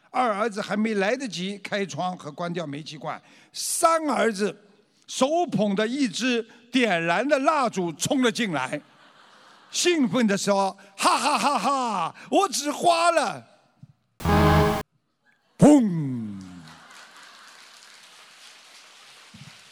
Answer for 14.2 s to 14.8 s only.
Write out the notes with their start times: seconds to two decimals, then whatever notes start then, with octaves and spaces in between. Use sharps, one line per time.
14.25 E2
14.29 G#3
14.32 D#3